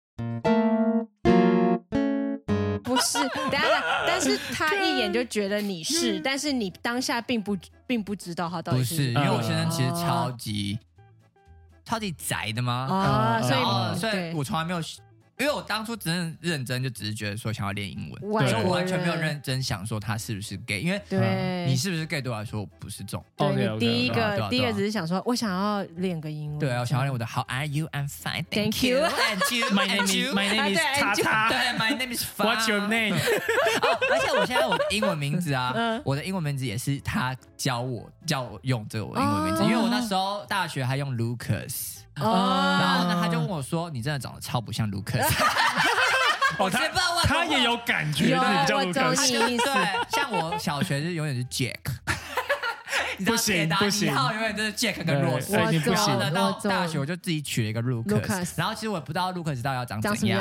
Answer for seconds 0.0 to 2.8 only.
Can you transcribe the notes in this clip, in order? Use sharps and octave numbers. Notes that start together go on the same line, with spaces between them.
A#2
A3 A#3 A#4 E5 A5
F3 F#3 A#3 F4
A3 C#4
G2 G#3